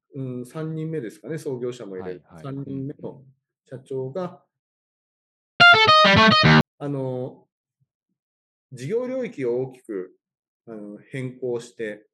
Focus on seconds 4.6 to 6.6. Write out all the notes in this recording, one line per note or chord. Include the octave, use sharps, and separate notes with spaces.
F5
A4
D#5
G3
A3
D#5
D#2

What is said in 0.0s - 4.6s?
うん、三人目ですかね、創業者も入れる。はいはい3人目うんの 社長が、